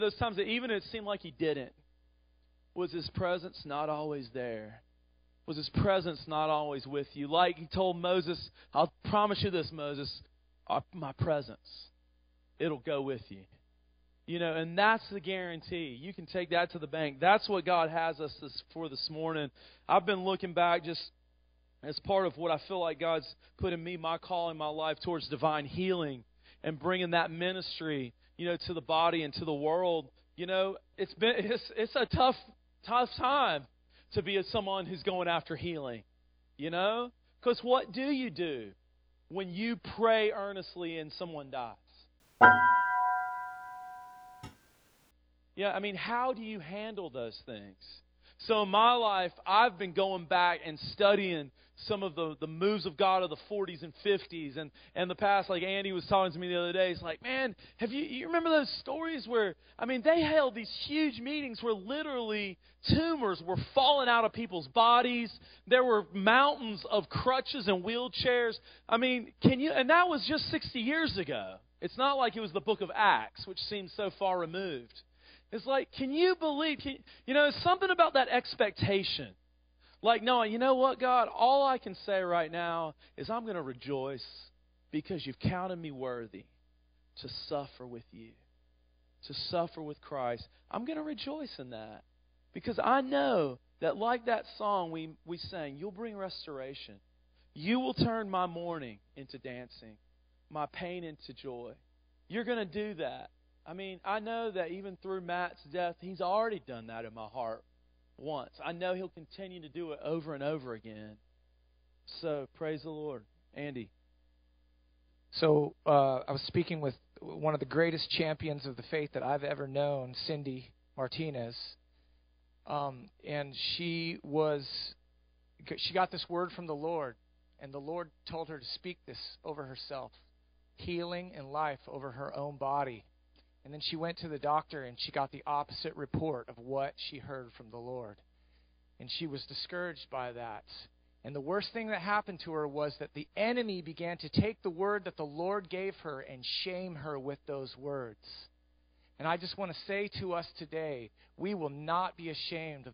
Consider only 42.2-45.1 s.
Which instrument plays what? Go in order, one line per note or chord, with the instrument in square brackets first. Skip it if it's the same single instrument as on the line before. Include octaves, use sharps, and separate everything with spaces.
[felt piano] F#5 B5 F6 G6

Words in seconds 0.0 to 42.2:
those times that even it seemed like He didn't, was His presence not always there? Was His presence not always with you? Like He told Moses, I'll promise you this, Moses, uh, my presence, it'll go with you. You know, and that's the guarantee. You can take that to the bank. That's what God has us this, for this morning. I've been looking back just as part of what I feel like God's put in me, my call in my life towards divine healing and bringing that ministry, you know, to the body and to the world. You know, it's been it's it's a tough tough time to be someone who's going after healing. You know, because what do you do when you pray earnestly and someone dies?